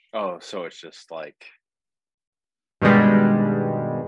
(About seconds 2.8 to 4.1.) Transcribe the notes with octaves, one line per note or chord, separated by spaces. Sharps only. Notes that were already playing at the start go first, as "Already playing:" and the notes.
G2 B2 D#3 G3 G#3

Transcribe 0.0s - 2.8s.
Oh, so it's just like